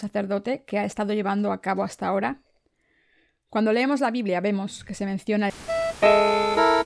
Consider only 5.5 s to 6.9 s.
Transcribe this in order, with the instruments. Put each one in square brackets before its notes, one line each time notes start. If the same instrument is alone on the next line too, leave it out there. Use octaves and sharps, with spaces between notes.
[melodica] E5
[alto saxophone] G#3 [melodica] A4 [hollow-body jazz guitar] D#5 E5
[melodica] E4 A4 A#4